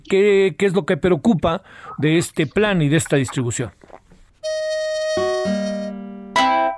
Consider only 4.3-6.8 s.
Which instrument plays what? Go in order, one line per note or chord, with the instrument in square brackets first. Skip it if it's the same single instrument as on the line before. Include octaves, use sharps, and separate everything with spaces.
[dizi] D#5
[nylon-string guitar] F#4
G3 A#3
[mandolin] C4 E4 [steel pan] B5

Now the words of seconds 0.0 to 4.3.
qué, qué es lo que preocupa de este plan y de esta distribución.